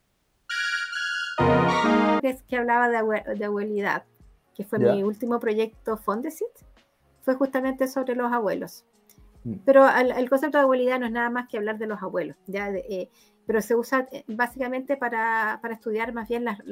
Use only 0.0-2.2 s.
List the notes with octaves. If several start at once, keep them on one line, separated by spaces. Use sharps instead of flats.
F6 F#6 G#6 A#6 D7
F6 F#6 G#6
F2 C#3 B3 F4 A#4 D#5
A#5 C#6 D6 F6 A#6 B6
G#3 A#3 D#4 D#5 F5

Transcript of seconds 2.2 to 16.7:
que, es, que hablaba de, de abuelidad, que fue mi último proyecto Fondesit, fue justamente sobre los abuelos. Mm. Pero el, concepto de abuelidad no es nada más que hablar de los abuelos, ¿ya? Eh, pero se usa eh, básicamente para, para estudiar más bien,